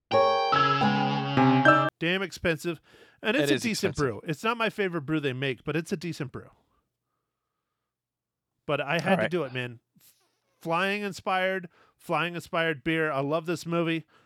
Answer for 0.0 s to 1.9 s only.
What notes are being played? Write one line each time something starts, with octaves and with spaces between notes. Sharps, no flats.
G#4 A#4 C#5 G5
C#3 E6 G#6
G#3 B3 G5
C3 G#5
D#4 D5 E6 G6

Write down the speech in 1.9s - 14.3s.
Damn expensive, and it's it a decent expensive. brew. It's not my favorite brew they make, but it's a decent brew. But I had right. to do it, man. Flying inspired, flying inspired beer. I love this movie.